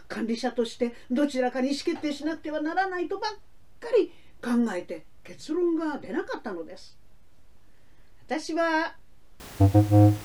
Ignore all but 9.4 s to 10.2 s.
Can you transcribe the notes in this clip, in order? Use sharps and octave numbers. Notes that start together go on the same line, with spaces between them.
G2
G#2
G#2